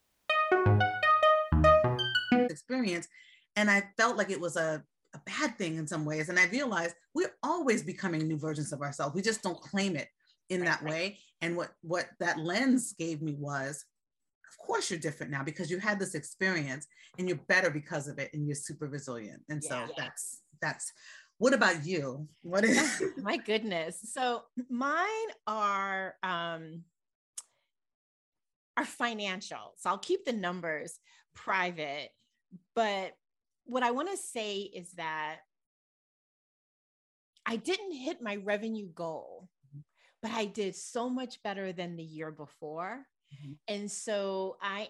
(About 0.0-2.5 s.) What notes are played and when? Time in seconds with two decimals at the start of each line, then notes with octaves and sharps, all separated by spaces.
0.29 D#5
0.52 F#4
0.66 G#2
0.80 F#5
1.03 D#5
1.23 D#5
1.52 D#2
1.64 D#5
1.84 B2
1.99 G6
2.15 F#6
2.32 B3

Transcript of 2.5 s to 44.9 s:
experience? And I felt like it was a, a bad thing in some ways. And I realized we're always becoming new versions of ourselves. We just don't claim it in right, that right. way. And what what that lens gave me was, of course you're different now because you had this experience and you're better because of it and you're super resilient. And yeah. so that's that's what about you? What is my goodness? So mine are um are financial. So I'll keep the numbers private, but what I want to say is that I didn't hit my revenue goal, but I did so much better than the year before. Mm-hmm. And so I